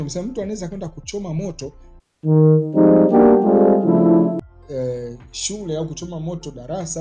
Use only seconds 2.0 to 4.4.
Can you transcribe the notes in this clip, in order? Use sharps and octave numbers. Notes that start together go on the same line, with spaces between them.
D#3
F3 G3 G#3 C4 D#4
G3 A#3 B3 D4 F#4 G4
G3 G#3 C4 F4 G#4 A4
C#3 F3 A3 D4 E4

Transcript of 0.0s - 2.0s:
tumesema mtu anaweza kwenda kuchoma moto